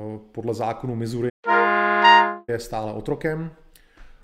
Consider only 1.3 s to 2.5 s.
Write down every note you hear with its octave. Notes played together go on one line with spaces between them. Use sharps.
G#3 F4 A#4
A#5